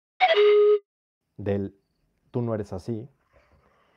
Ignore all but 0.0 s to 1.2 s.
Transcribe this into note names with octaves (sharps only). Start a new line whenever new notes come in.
F#5
E5
G#4